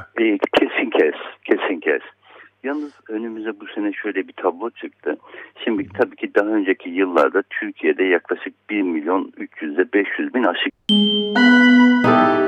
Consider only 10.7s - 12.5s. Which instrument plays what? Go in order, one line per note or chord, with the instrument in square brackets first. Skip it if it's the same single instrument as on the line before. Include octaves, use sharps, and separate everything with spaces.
[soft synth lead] G#3 [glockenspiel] G7
[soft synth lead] B3 [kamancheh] B5 [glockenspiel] F#6
[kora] D#4 E4 A4 [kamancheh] G4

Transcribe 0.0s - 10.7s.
E, kesin kes, kesin kes. Yalnız önümüze bu sene şöyle bir tablo çıktı. Şimdi tabii ki daha önceki yıllarda Türkiye'de yaklaşık 1 milyon 300 ile 500 bin aşı